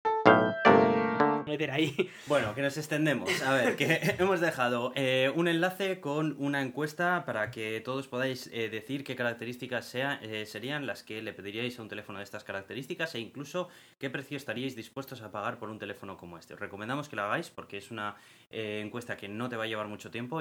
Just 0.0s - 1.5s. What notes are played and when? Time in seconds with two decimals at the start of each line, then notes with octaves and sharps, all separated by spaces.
0.05 A4
0.26 B1 A2 E5 F5 G6
0.65 G1 C3 A3 A#3 A#4 D5
1.20 D3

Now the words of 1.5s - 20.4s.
meter ahí. Bueno, que nos extendemos. A ver, que hemos dejado eh, un enlace con una encuesta para que todos podáis eh, decir qué características sea- eh, serían las que le pediríais a un teléfono de estas características e incluso qué precio estaríais dispuestos a pagar por un teléfono como este. Os recomendamos que lo hagáis porque es una eh, encuesta que no te va a llevar mucho tiempo.